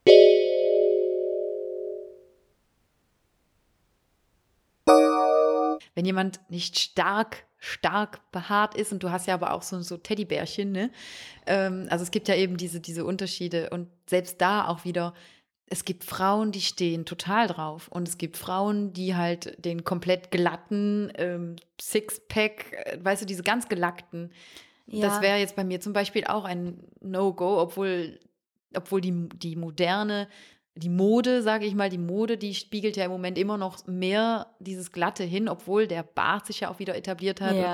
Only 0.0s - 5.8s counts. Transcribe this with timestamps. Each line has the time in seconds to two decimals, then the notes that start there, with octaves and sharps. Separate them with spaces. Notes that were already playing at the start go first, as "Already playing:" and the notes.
0.07 F#4 G#4 C5 D5 D#5
4.87 D#4 A#4 C#5 D#5 F#5 D6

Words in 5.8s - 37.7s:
Wenn jemand nicht stark, stark behaart ist, und du hast ja aber auch so, so Teddybärchen, ne? Ähm, also es gibt ja eben diese, diese Unterschiede und selbst da auch wieder, es gibt Frauen, die stehen total drauf und es gibt Frauen, die halt den komplett glatten ähm, Sixpack, äh, weißt du, diese ganz gelackten, Ja. das wäre jetzt bei mir zum Beispiel auch ein No-Go, obwohl, obwohl die, die moderne, die Mode, sage ich mal, die Mode, die spiegelt ja im Moment immer noch mehr dieses Glatte hin, obwohl der Bart sich ja auch wieder etabliert hat Ja.